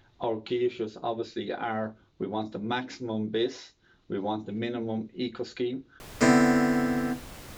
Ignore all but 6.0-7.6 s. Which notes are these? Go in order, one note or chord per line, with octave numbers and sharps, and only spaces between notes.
D3 B3 C4 E4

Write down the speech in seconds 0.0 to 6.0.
Our key issues obviously are we want the maximum BIS, we want the minimum eco scheme,